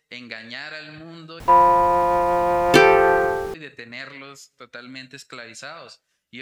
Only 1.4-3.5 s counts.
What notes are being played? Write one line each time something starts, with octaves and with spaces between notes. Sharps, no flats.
F3 B5
G4 A4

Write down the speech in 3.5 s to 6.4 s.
y de tenerlos totalmente esclavizados. Y